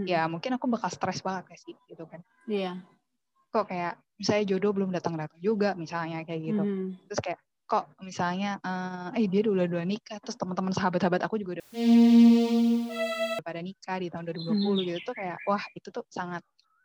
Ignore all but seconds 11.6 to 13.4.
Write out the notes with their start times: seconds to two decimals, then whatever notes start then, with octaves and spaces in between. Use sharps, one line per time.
11.72 A#3
12.88 E5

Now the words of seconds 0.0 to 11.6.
ya mungkin aku bakal stres banget kayak sih gitu kan iya yeah. kok kayak misalnya jodoh belum datang datang juga misalnya kayak gitu mm-hmm. terus kayak kok misalnya uh, eh dia udah dua nikah terus teman-teman sahabat-sahabat aku juga